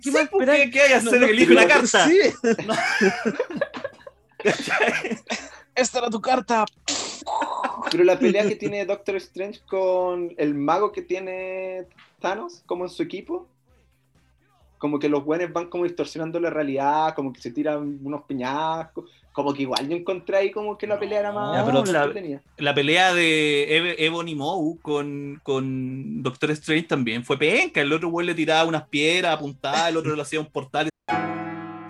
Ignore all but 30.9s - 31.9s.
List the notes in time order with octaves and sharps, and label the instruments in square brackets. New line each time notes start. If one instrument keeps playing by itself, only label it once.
[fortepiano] G#2 E3 F#5 G#5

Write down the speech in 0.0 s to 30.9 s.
¿Qué Sí, más pues, qué hay a hacer? No, no, Elige una carta. Sí. Esta era tu carta. Pero la pelea que tiene Doctor Strange con el mago que tiene Thanos, como en su equipo, como que los buenos van como distorsionando la realidad, como que se tiran unos piñascos, como que igual yo encontré ahí como que la pelea era más Ya, pero la- entretenida. La pelea de Eb- Ebony Maw con, con Doctor Strange también fue penca. El otro güey le tiraba unas piedras, apuntaba, el otro le hacía un portal y